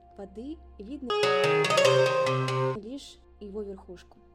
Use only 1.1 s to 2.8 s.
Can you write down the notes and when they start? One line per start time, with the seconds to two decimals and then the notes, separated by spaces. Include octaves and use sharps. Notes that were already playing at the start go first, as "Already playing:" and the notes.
Already playing: G#4
1.23 F#3
1.44 D#3
1.64 F#3
1.70 D#5
1.77 C#5
1.85 C3 C5
2.06 D#3
2.26 C3
2.48 C3